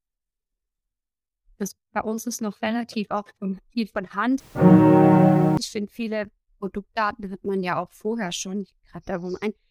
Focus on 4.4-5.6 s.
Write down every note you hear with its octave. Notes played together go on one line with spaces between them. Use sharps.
A#2 D#3 F#3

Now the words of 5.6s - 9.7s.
Ich finde, viele Produktdaten hat man ja auch vorher schon, gerade darum ein.